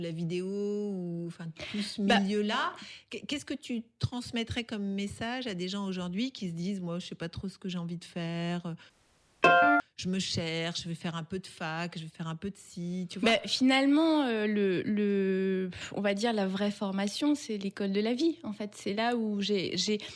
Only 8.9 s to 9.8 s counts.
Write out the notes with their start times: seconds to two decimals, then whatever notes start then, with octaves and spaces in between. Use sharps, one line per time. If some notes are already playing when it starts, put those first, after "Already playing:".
9.44 C5 F5
9.62 D4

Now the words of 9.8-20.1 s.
je me cherche, je vais faire un peu de fac, je vais faire un peu de ci, tu vois? Bah, finalement, euh, le, le, on va dire la vraie formation, c'est l'école de la vie. En fait, c'est là où j'ai, j'ai,